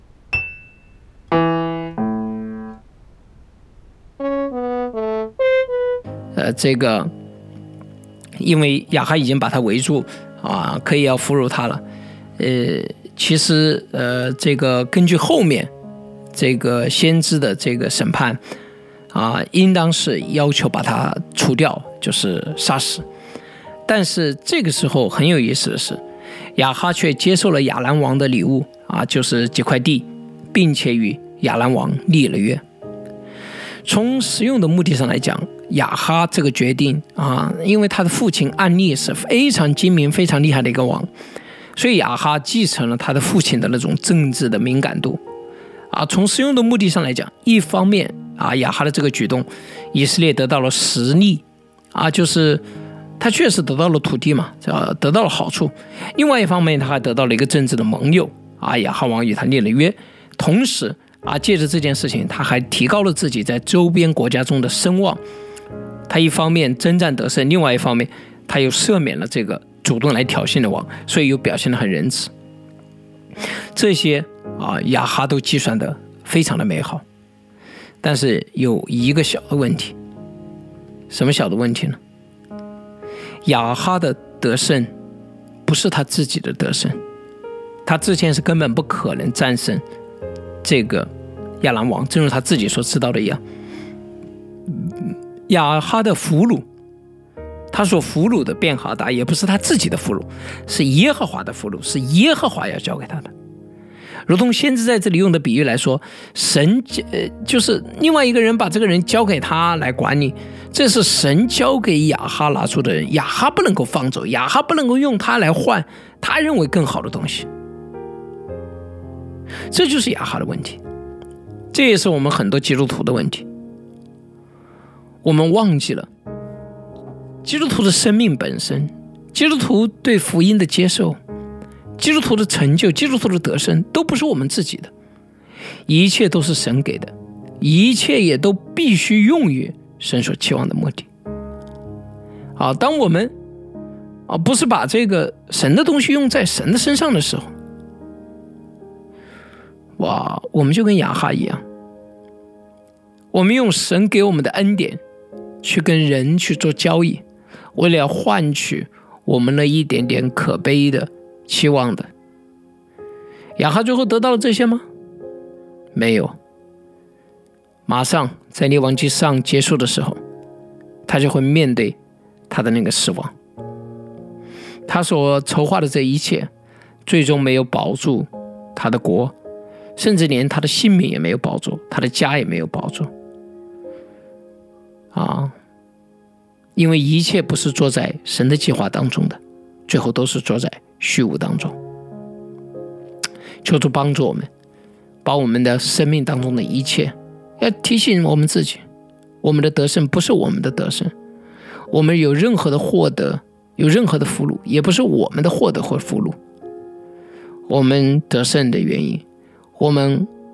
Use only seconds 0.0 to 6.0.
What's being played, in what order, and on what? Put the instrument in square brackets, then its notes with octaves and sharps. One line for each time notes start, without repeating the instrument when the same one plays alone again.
[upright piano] E7
E3
A2
[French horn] C#4
B3
A3
C5
B4